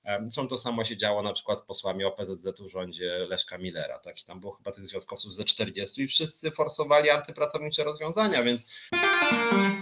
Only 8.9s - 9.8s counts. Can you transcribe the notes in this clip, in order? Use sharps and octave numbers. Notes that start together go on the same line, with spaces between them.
F4
G4
F4
D4
A#3
G3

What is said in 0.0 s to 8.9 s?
Są to samo się działo na przykład z posłami OPZZ w rządzie Leszka Millera, tak? I tam było chyba tych związkowców ze 40 i wszyscy forsowali antypracownicze rozwiązania, więc